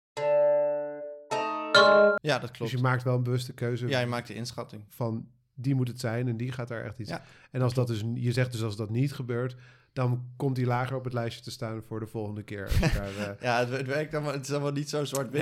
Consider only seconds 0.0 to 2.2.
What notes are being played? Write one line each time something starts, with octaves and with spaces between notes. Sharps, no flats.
D3
A3 D#4 A#5
G#3 D5 C6 C#6 F6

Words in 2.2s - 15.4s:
Ja, dat klopt. Dus je maakt wel een bewuste keuze. Ja, je maakt de inschatting. Van die moet het zijn en die gaat daar echt iets. Ja. En als dat dus, je zegt dus als dat niet gebeurt, dan komt die lager op het lijstje te staan voor de volgende keer. Daar, uh... ja, het, het, werkt allemaal, het is allemaal niet zo zwart-wit.